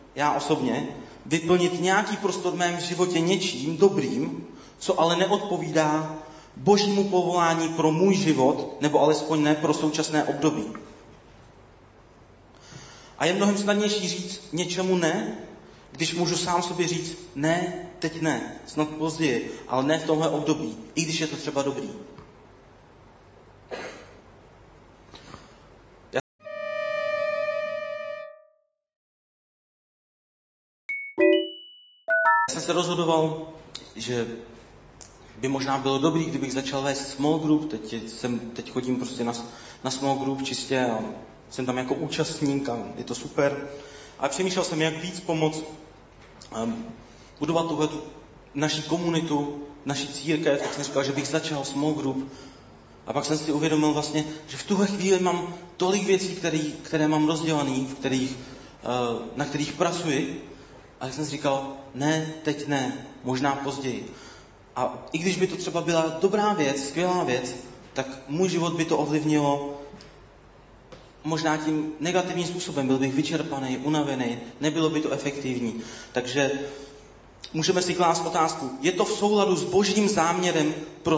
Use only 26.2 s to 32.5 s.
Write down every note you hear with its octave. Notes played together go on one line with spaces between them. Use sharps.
D5 D#5
C#7
E4 F#4 D5 B6 D#7
F#7
E5 F#6
A#5 E6 A6